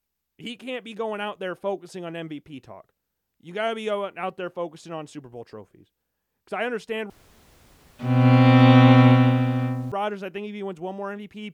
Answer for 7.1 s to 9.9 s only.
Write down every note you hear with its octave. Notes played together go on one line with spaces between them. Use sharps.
B2 C4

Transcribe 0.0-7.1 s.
he can't be going out there focusing on MVP talk. You got to be out there focusing on Super Bowl trophies. Because I understand